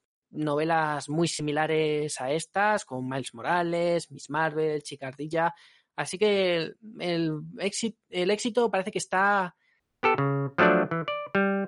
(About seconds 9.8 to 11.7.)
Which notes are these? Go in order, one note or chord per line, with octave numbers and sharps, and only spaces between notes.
B3 G4 A4
C#3
F3 F#3 A3 D4 D5
E3
D5
G3